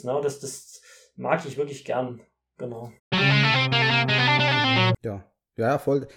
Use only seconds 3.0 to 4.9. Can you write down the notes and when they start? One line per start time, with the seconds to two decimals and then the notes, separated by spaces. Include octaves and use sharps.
3.13 F#3
3.18 C#3 G3
3.30 G#3
3.43 A3
3.54 C3 C4
3.73 A#3
3.82 A3
3.91 A#3
4.09 G#3
4.19 B3
4.28 D4
4.40 D4
4.48 C#4
4.52 D4
4.64 A#2 C4
4.76 F#3